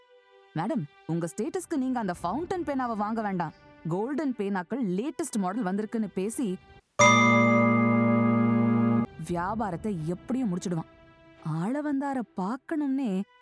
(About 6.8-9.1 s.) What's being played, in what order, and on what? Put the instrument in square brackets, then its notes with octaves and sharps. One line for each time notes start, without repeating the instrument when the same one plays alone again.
[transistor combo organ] A#2 G#3 [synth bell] D5 B5 [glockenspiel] D6 D#6 C7